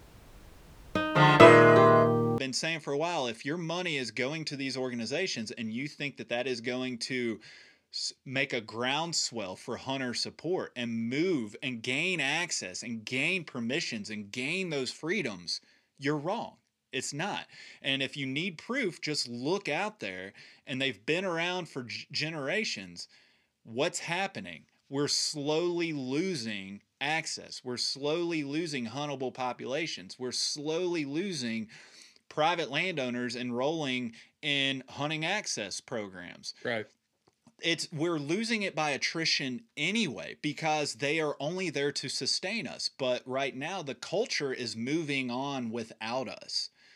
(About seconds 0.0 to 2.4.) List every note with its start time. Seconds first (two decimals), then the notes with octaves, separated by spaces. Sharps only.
0.95 D#4
1.15 D3 F3 G#3
1.40 A#2 D#3 G#3 D#4 B4 E5
1.76 G4